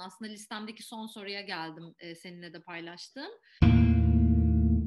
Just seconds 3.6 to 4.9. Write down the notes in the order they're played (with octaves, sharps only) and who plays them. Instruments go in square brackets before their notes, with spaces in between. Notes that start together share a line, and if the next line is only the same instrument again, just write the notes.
[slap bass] D#2 A2 A#3